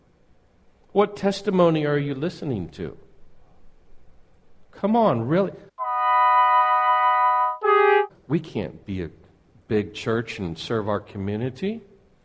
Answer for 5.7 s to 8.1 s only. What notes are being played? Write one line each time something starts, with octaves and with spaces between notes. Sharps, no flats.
D#5 F#5 B5
G4 G#4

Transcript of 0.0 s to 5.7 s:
What testimony are you listening to? Come on, really?